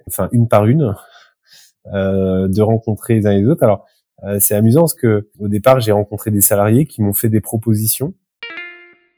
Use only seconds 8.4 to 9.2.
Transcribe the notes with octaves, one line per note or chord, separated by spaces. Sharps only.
A#4
E4
F4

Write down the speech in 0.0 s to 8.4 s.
enfin une par une, euh, de rencontrer les uns les autres. Alors, euh, c'est amusant parce que au départ, j'ai rencontré des salariés qui m'ont fait des propositions